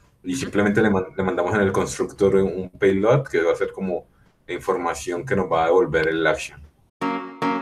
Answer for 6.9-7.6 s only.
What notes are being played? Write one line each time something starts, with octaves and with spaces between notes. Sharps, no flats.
F#3 A#3 C#4
F#3 A#3 C#4